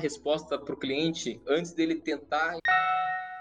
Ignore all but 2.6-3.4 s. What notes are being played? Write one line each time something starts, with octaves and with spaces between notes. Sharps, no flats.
F#5 E6 A#6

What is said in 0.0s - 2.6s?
resposta para o cliente antes dele tentar